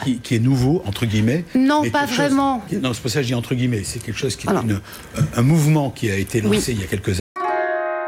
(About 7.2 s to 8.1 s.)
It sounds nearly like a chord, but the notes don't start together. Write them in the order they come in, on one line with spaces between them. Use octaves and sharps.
F#4 F4 G#4 D#4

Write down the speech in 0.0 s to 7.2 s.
Qui, qui, est nouveau, entre guillemets. Non, pas vraiment. non, c'est pour ça que je dis entre guillemets. C'est quelque chose qui est un mouvement qui a été lancé il y a quelques